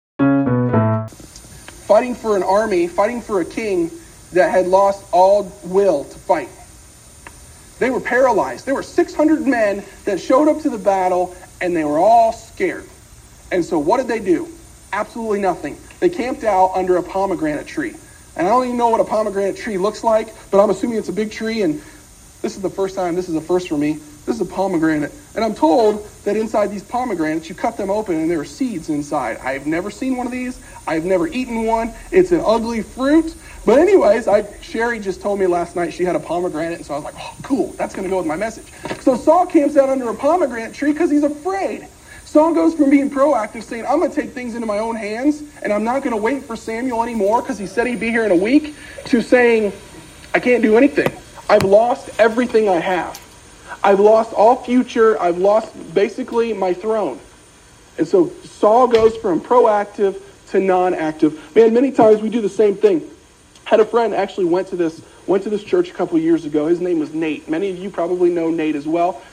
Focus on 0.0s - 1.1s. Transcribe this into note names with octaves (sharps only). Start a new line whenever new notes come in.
C#3 C#4
B2 B3
B3
A2 A3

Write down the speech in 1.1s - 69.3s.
fighting for an army, fighting for a king that had lost all will to fight. They were paralyzed. There were 600 men that showed up to the battle, and they were all scared. And so, what did they do? Absolutely nothing. They camped out under a pomegranate tree. And I don't even know what a pomegranate tree looks like, but I'm assuming it's a big tree. And this is the first time, this is a first for me. This is a pomegranate. And I'm told that inside these pomegranates, you cut them open and there are seeds inside. I've never seen one of these. I've never eaten one. It's an ugly fruit. But anyways, I, Sherry just told me last night she had a pomegranate, and so I was like, oh, cool, that's going to go with my message. So Saul camps out under a pomegranate tree because he's afraid. Saul goes from being proactive, saying, I'm going to take things into my own hands, and I'm not going to wait for Samuel anymore because he said he'd be here in a week, to saying, I can't do anything. I've lost everything I have. I've lost all future. I've lost basically my throne. And so Saul goes from proactive to non-active. Man, many times we do the same thing. Had a friend actually went to this went to this church a couple years ago. His name was Nate. Many of you probably know Nate as well.